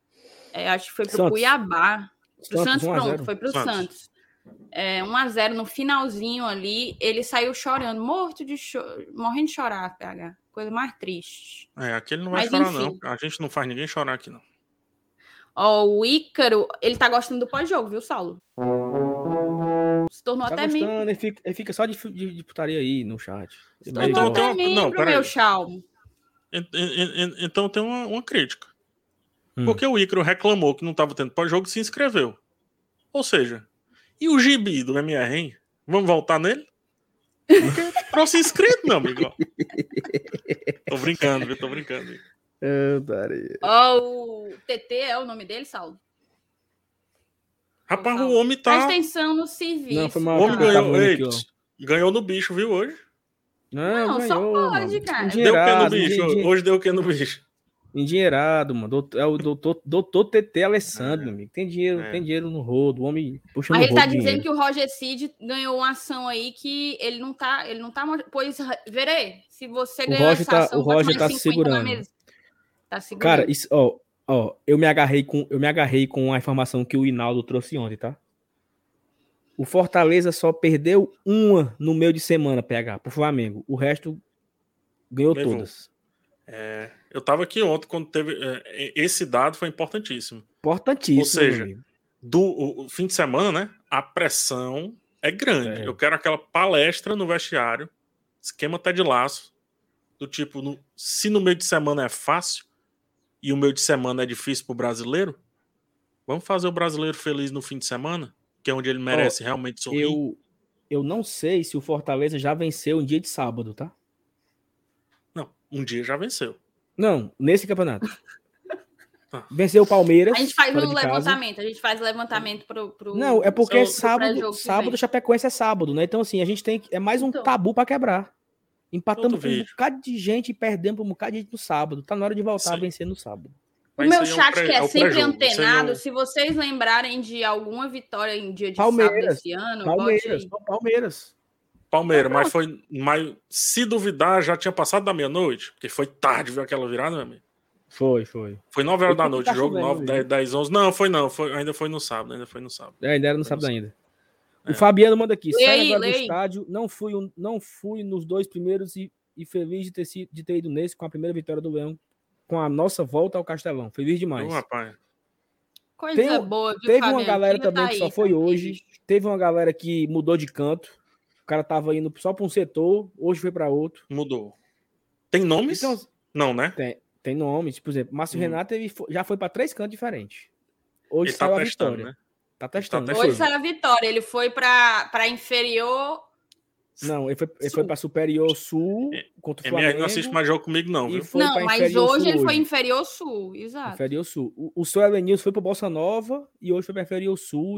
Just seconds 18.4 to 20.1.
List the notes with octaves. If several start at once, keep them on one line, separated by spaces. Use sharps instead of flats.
B2
C#3
E3
E3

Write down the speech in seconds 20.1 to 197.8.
Se tornou tá até gostando, meio. Ele fica, ele fica só de, de, de, putaria aí no chat. Se tornou então, até membro, não, meu Chalmo. Então tem uma, uma crítica. Hum. Porque o Ícaro reclamou que não tava tendo pós-jogo e se inscreveu. Ou seja, e o gibi do MR, hein? Vamos voltar nele? Próximo inscrito, meu amigo. tô brincando, viu? Tô brincando. Ó, oh, o TT é o nome dele, Saulo? Rapaz, o homem tá. Presta atenção no serviço. Não, foi o homem ganhou, ei, ganhou no bicho, viu, hoje? Não, não ganhou, só pode, mano. cara. Deu o que no bicho? Hoje deu o que no bicho? Endinheirado, mano. É o doutor, doutor TT Alessandro, é. amigo. Tem dinheiro, é. tem dinheiro no rodo. O homem puxa Mas ele tá dizendo dinheiro. que o Roger Cid ganhou uma ação aí que ele não tá. Ele não tá. Pois, verei, se você ganhou essa tá, ação, o Roger tá segurando. Tá segurando. Cara, isso, ó, Ó, eu me agarrei com eu me agarrei com a informação que o Hinaldo trouxe ontem, tá? O Fortaleza só perdeu uma no meio de semana, PH, pro Flamengo. O resto ganhou Levou. todas. É, eu tava aqui ontem quando teve. É, esse dado foi importantíssimo. Importantíssimo. Ou seja, do o, o fim de semana, né? A pressão é grande. É. Eu quero aquela palestra no vestiário, esquema tá de laço, do tipo, no, se no meio de semana é fácil, e o meu de semana é difícil pro brasileiro, vamos fazer o brasileiro feliz no fim de semana, que é onde ele merece oh, realmente sorrir. Eu, eu não sei se o Fortaleza já venceu um dia de sábado, tá? Não, um dia já venceu. Não, nesse campeonato. Ah. Venceu o Palmeiras. A gente faz o levantamento, casa. a gente faz o levantamento pro. pro não, é porque pro, sábado, pro sábado, Chapecoense é sábado, né? Então, assim, a gente tem. É mais um então. tabu para quebrar. Empatamos com um bocado de gente e perdemos para um bocado de gente no sábado. Tá na hora de voltar Sim. a vencer no sábado. O meu chat, é um que é, é sempre antenado, se vocês lembrarem de alguma vitória em dia de Palmeiras, sábado esse ano, Palmeiras, Palmeiras. Palmeiras, mas foi. Mas se duvidar, já tinha passado da meia-noite, porque foi tarde ver aquela virada, meu amigo. Foi, foi. Foi 9 horas da noite, tá jogo 9, 10, 10, 11. Não, foi não, foi, ainda foi no sábado, ainda foi no sábado. É, ainda era no sábado ainda. O Fabiano manda aqui. Sai agora do estádio. Não fui, não fui nos dois primeiros e e feliz de ter, sido, de ter ido nesse com a primeira vitória do Leão, com a nossa volta ao Castelão. Feliz demais. Oh, rapaz. Coisa Tem, boa. Viu, teve uma galera também tá que só foi hoje. Teve uma galera que mudou de canto. O cara tava indo só para um setor, hoje foi para outro. Mudou. Tem nomes? Então, Não, né? Tem, tem nomes. Por exemplo, Márcio hum. Renato ele já foi para três cantos diferentes. Hoje ele tá saiu tá a vitória. Né? Tá testando. Tá testando. Hoje saiu a vitória. Ele foi para inferior não, ele foi, ele foi para Superior Sul é, contra o Flamengo. MR não assiste mais jogo comigo, não. Viu? Não, mas hoje ele foi Inferior Sul, exato. Inferior Sul. O, o seu Elenilson foi para Bolsa Nova e hoje foi para Inferior Sul.